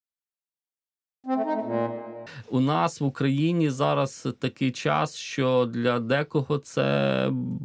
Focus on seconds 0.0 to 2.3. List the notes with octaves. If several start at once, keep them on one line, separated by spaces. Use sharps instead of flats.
C4
A3
D#4
A3
A#2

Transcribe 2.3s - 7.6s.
у нас в Україні зараз такий час, що для декого це